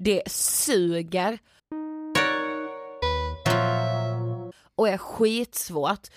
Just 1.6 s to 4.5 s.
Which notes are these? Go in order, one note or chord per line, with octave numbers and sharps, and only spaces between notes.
D#4
A#4 C#5 D5 F#5
D#2 B4
A#2 F3 F#3 F4 E5